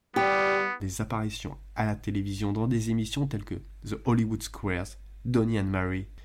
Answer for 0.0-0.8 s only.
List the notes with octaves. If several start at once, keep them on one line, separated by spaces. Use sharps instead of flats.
G3 B3 G4